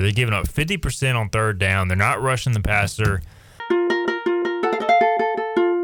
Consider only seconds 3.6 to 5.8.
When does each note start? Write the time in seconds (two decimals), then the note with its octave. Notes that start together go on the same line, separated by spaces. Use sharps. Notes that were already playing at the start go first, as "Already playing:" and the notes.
Already playing: A#4
3.70 F4
3.90 A#4
4.08 A#4
4.26 F4
4.45 A#4
4.63 A4 F#5
4.73 F5
4.80 A4 D#5
4.89 F5
5.01 A4
5.19 A4
5.37 A4
5.56 F4